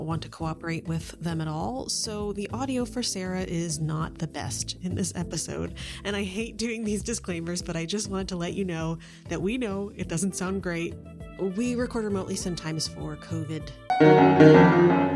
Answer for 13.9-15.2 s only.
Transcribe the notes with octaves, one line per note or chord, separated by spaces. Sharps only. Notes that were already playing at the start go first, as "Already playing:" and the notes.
Already playing: F#5
D#3 F#3
F#2
D#3 F#3
F2
F3
F#2